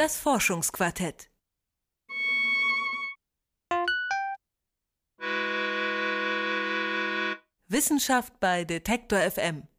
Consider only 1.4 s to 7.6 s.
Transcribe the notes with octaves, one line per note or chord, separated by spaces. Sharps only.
C#6
F4
F#6
G5
G#3 E4 F#4 B4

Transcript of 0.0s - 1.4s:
Das Forschungsquartett.